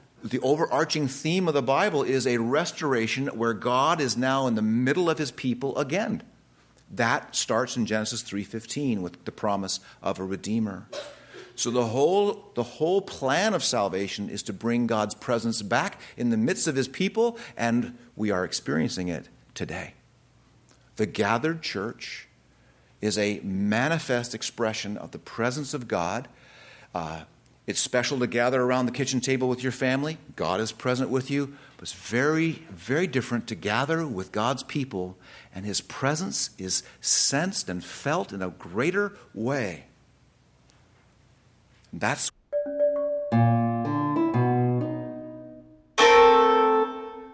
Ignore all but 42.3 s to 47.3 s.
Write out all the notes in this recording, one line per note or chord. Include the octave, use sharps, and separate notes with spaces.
D5
C#4
D5
C#6
A#2
D3
E4
B2
D#4
A3 C4 A4 A#4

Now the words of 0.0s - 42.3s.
the overarching theme of the Bible is a restoration where God is now in the middle of his people again. That starts in Genesis 3:15 with the promise of a redeemer. So the whole, the whole plan of salvation is to bring God's presence back in the midst of his people, and we are experiencing it today. The gathered church is a manifest expression of the presence of God. Uh, it's special to gather around the kitchen table with your family. God is present with you. But it's very, very different to gather with God's people, and His presence is sensed and felt in a greater way. That's